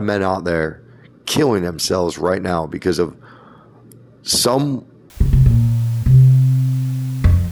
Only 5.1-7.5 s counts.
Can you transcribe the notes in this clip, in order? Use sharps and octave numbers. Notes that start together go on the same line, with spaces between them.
C#3
C3
A#2
C3
F2